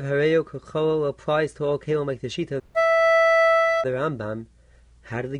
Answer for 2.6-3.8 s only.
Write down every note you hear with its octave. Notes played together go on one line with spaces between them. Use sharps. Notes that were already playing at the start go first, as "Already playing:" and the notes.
E5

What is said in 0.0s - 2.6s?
hareo kuchol applies to all kelim like the shita of